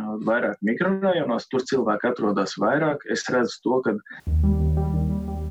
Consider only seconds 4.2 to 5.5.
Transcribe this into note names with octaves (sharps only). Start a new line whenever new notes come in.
D#2
G3
D#2
G3
D#2
G3
G3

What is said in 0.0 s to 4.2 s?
vairāk mikrorajonos, tur cilvēki atrodas vairāk. Es redzu to, ka